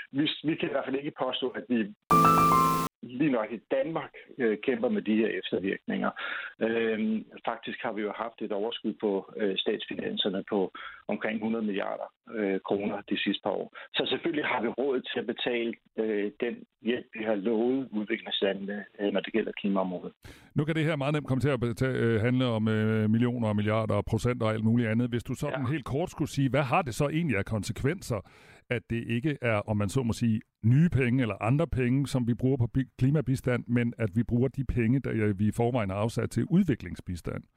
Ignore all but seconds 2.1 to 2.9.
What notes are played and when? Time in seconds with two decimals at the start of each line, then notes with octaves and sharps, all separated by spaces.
2.11 E3 A3 C4 D6
2.25 E6
2.38 D6
2.52 C6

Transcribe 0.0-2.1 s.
vi, vi kan i hvert fald ikke påstå, at vi